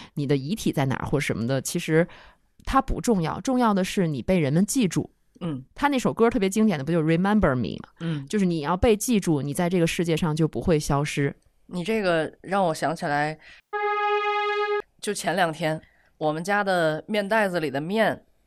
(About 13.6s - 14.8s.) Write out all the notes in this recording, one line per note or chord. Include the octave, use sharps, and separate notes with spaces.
G#4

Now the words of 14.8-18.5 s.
就前两天我们家的面袋子里的面